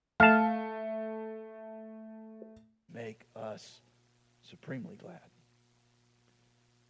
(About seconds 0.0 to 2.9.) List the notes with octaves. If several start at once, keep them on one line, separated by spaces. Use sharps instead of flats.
A3 F5 A5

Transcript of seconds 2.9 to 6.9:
make us supremely glad.